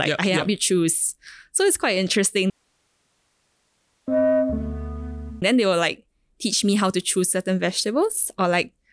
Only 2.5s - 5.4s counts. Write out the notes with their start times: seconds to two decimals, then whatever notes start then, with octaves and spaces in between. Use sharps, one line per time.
4.08 C4 D#5
4.49 D2 A3 B3